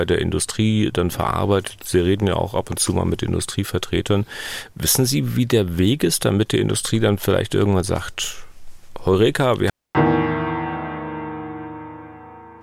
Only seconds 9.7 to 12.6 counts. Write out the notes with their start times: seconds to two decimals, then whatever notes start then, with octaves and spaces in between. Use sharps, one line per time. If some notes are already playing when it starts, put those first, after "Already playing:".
9.95 E2 A2 D#3 E3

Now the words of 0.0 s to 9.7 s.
der Industrie dann verarbeitet. Sie reden ja auch ab und zu mal mit Industrievertretern. Wissen Sie, wie der Weg ist, damit die Industrie dann vielleicht irgendwann sagt, Heureka, wir